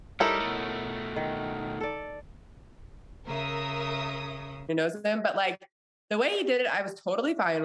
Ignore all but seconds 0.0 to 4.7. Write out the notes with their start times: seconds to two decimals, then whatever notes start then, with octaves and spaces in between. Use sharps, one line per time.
0.20 G3 D#4 E4 A4 A#4 C#5
0.40 B2 A3
1.16 D#3
1.81 A4 D5
3.27 C#3 A#4 E5 D#6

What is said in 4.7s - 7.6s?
who knows him, but like the way he did it, I was totally fine